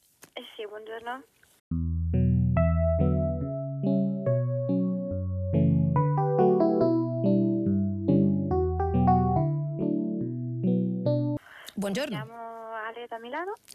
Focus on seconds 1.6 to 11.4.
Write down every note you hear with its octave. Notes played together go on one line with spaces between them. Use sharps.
E2
B2 F#3
E2 E5
D3 F#3 B3
C#3
G3 C#4
B2 C#5
F#3 C#4
F#2
C#3 E3 A3 C#4
D3 B4
G4
F#3 A3 F#4
E4
B2 E4
G3 D4
G2
D3 G3 C#4
E2 F#4
G4
B2 F#3 B3
F#4
D3 E4
F#3 A3 D4
B2
F#3 B3
B2 D4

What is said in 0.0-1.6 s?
Eh sì buongiorno.